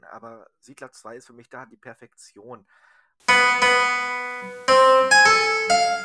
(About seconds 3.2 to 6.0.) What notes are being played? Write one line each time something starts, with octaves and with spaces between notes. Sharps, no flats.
B3
B3
C4
G#5
A4
F5